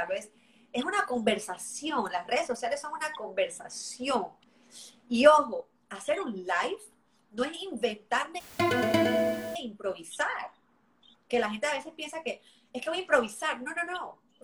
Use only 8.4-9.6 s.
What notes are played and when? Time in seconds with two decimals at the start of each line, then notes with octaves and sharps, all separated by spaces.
8.60 F4
8.71 B3
8.82 A3
8.94 E4
9.05 B3